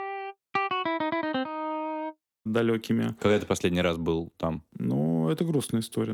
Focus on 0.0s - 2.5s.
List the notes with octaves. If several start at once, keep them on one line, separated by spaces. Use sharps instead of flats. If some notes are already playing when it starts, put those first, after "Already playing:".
Already playing: G4
G4
F#4
E4
D#4
E4
D#4
C4
D#4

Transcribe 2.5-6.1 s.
далекими. Когда ты последний раз был там? Ну, это грустная история.